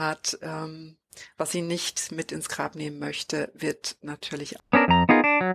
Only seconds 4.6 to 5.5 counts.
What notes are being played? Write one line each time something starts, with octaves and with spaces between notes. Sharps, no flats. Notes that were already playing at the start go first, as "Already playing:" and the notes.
B3 C#4 D4 A#4
F2 A#5
B3 D#4 F4 G#4 A#4
D4
F#3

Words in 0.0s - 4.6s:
hat, ähm, was sie nicht mit ins Grab nehmen möchte, wird natürlich